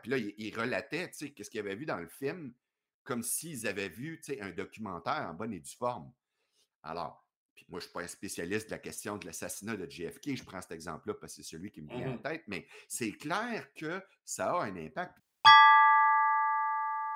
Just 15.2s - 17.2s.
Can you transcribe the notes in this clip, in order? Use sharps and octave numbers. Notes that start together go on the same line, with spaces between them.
A5 D6 G#6 B6